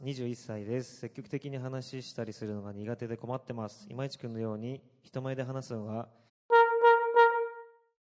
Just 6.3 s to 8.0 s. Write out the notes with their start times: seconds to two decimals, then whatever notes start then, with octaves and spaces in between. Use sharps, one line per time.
6.52 A#4
6.83 A#4
7.15 A#4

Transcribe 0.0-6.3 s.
21歳です。積極的に話したりするのが苦手で困ってます。今市君のように人前で話すのが